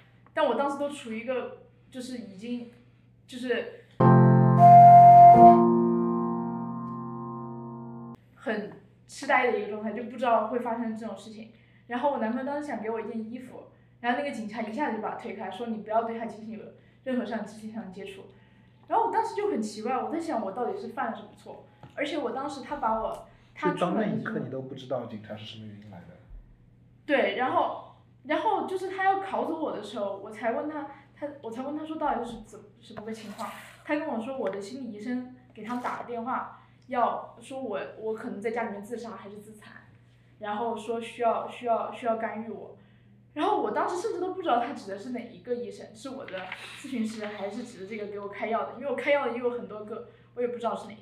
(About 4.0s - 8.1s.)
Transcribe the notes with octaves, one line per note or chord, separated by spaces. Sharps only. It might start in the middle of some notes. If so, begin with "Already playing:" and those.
Already playing: C3 F3 A3 C4
F5
F3 A#3 F4 A#4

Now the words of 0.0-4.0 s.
但我当时都处于一个就是已经就是